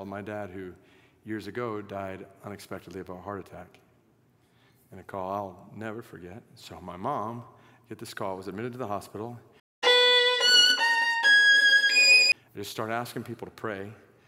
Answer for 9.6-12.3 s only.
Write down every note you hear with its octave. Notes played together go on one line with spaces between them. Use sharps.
B4
F#6
A#5
G#6
D#7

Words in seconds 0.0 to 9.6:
My dad, who years ago died unexpectedly of a heart attack. And a call I'll never forget. So my mom, get this call, was admitted to the hospital.